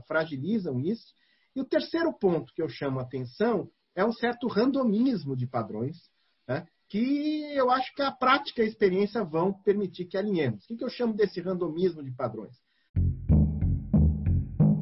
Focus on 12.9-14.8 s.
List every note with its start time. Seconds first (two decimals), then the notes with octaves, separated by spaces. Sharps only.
12.96 F1
13.29 D#2 D#3 G#3
13.61 F1
13.93 D#2 D#3 G#3
14.26 F1
14.60 D#3 G#3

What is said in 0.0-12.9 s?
fragilizam isso. E o terceiro ponto que eu chamo a atenção é um certo randomismo de padrões, né, que eu acho que a prática e a experiência vão permitir que alinhemos. O que eu chamo desse randomismo de padrões?